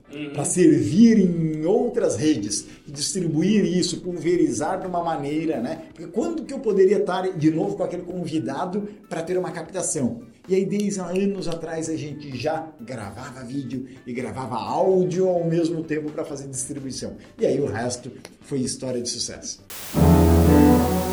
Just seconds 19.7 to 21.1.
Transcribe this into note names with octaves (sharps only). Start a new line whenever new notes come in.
E2 D3 F3
D3 B3
F#3